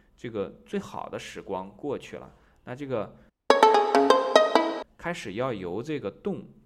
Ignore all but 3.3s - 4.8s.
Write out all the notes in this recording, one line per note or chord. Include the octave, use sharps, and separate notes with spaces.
C#5
A4
G#4
C#3
C5
D#5
E4